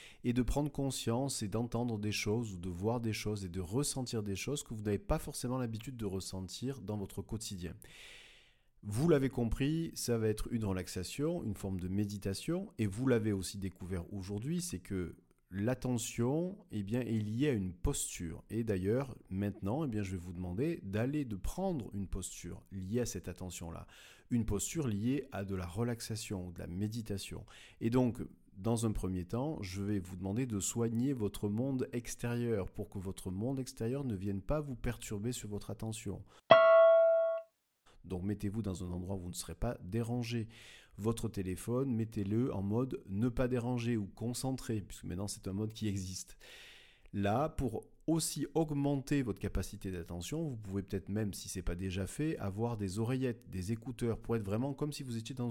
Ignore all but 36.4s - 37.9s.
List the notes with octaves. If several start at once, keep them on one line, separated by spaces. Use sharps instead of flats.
E5 C#6 E6 F6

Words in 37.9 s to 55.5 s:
Donc mettez-vous dans un endroit où vous ne serez pas dérangé. Votre téléphone, mettez-le en mode ne pas déranger ou concentré, puisque maintenant c'est un mode qui existe. Là, pour aussi augmenter votre capacité d'attention, vous pouvez peut-être même, si ce n'est pas déjà fait, avoir des oreillettes, des écouteurs, pour être vraiment comme si vous étiez dans